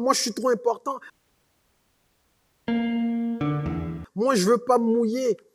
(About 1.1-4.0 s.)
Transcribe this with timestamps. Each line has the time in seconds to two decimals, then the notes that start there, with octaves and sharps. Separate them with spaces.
2.68 A#3
3.41 D3
3.66 E2